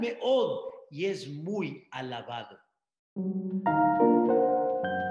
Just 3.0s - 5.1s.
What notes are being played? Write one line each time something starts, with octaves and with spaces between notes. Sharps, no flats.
F#3 G3
D2 D#3 D#4 F5 A#5
A#3 D4 F4 A#4
C5 F#5
F#2 F#5 G6